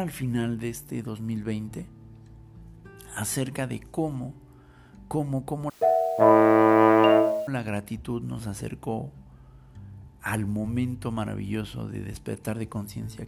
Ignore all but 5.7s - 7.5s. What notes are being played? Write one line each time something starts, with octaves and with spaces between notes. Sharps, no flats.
A#4 E5 F#5
A2 D#5 E5 B5
D#5 F7